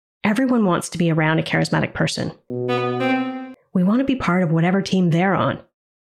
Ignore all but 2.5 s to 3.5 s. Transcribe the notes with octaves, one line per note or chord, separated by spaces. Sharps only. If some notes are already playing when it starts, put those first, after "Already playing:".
Already playing: B2
B3
C4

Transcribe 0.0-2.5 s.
Everyone wants to be around a charismatic person.